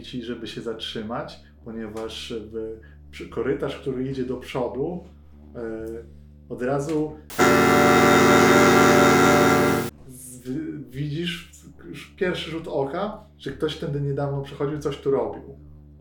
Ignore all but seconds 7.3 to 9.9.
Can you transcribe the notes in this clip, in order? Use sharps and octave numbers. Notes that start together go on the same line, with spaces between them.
F#2 A#2 D3 G3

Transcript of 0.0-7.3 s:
ci, żeby się zatrzymać, ponieważ w, korytarz, który idzie do przodu, od razu